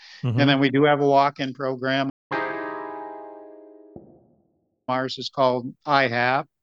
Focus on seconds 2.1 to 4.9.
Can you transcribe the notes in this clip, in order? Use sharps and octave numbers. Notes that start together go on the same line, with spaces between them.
D#4 E4 G4 G#4 C5 A#5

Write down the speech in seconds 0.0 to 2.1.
Mhm. And then we do have a walk-in program.